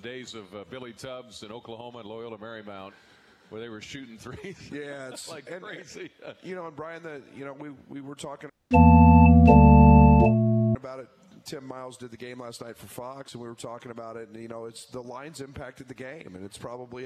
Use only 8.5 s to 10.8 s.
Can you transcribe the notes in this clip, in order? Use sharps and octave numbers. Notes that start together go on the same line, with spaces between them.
E2 E3 A#3 A5
D2 D3 G3 A#3 A5
A#2 A3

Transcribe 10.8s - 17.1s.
about it. Tim Miles did the game last night for Fox, and we were talking about it. And you know, it's the lines impacted the game, and it's probably